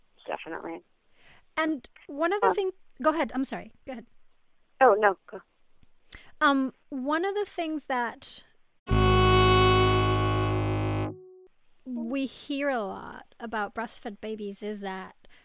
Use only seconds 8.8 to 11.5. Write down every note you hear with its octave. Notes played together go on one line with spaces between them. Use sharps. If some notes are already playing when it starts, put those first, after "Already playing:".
G#1 F#4